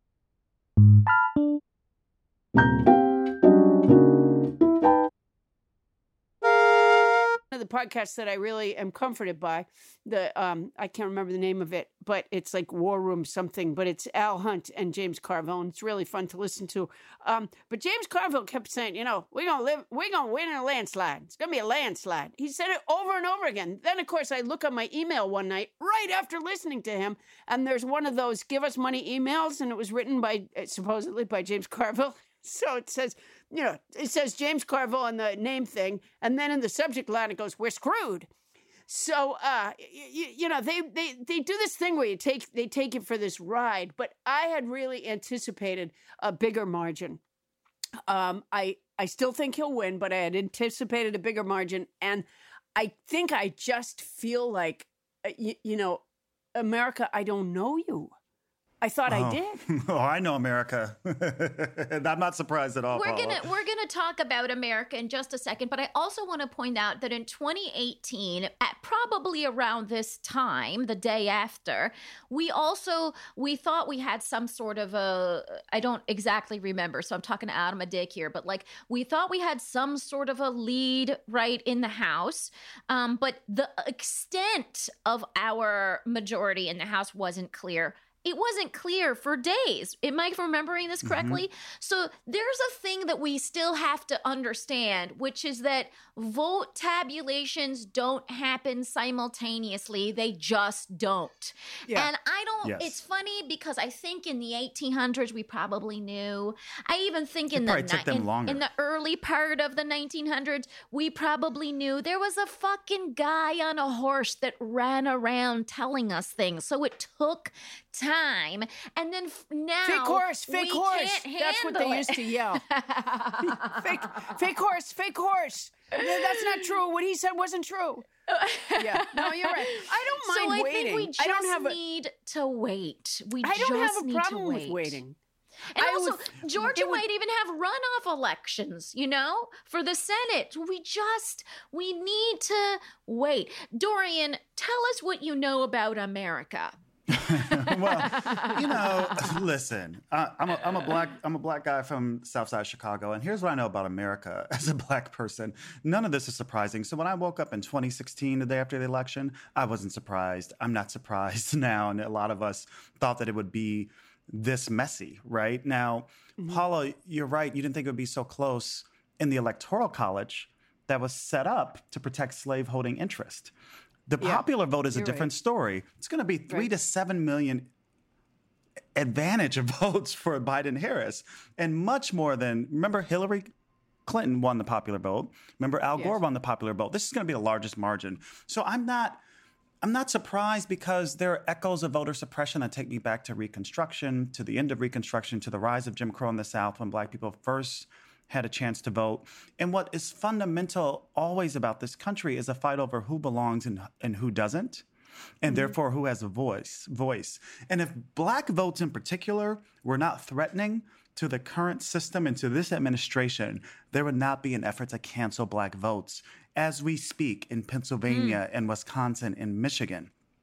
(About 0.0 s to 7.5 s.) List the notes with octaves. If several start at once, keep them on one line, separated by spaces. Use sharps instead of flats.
G#2
A5 B5 F6
D4
D#1 C3 A#5 G6
C4 G4 F5 G5
F#3 G3 C#4 D4 F#4 D#5
C#3 A#3 D4 D#4 F#4
E4
D#4 B4 G5 A5 B5
G#4 A#4 F5